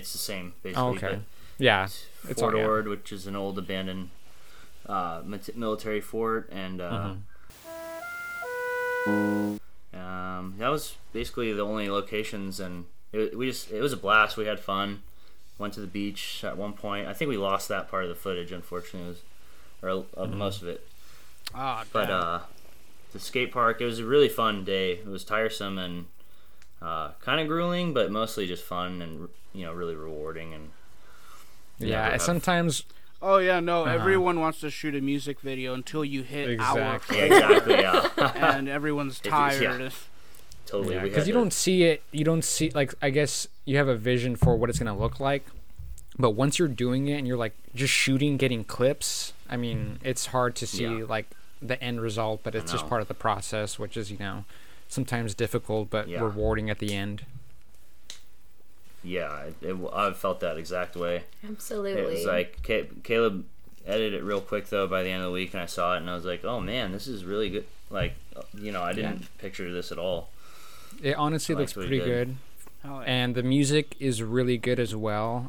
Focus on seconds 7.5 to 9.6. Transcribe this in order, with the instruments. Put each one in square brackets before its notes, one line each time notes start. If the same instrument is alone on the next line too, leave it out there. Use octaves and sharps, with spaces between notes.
[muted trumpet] E4
F5
B4
[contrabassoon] G#2